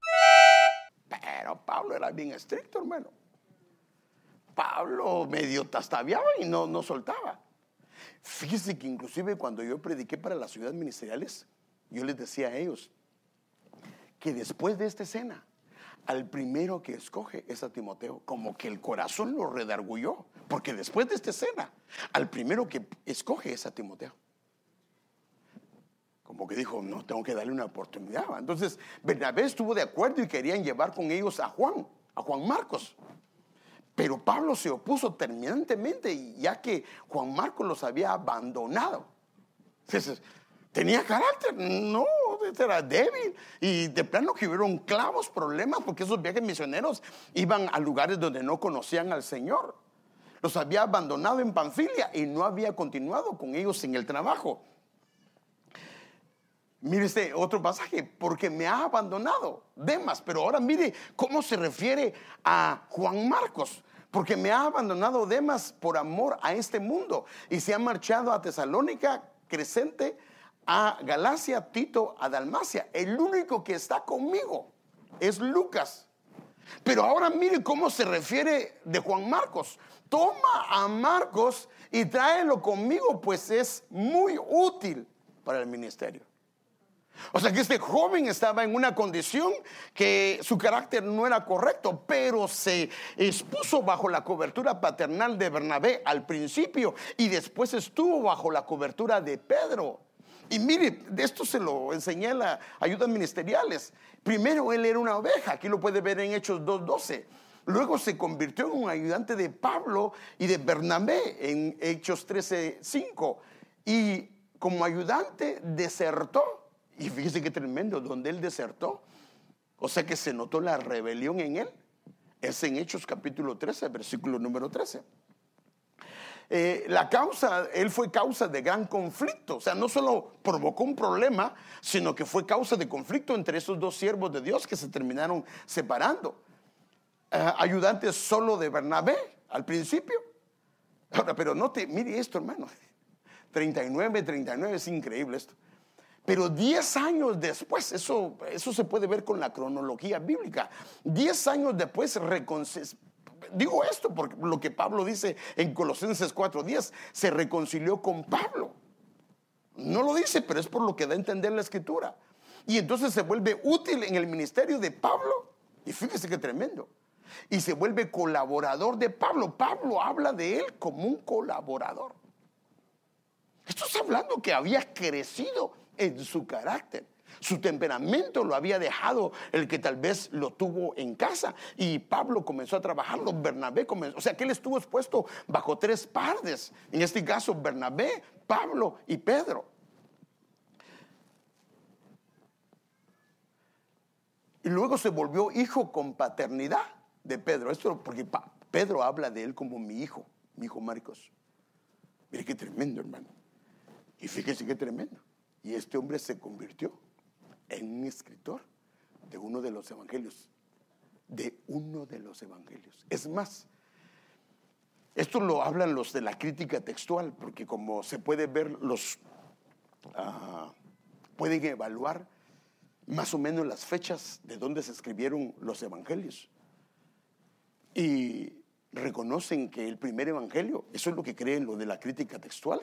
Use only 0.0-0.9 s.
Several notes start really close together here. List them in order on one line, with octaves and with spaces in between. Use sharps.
E6 E5 F#5 F#6 G5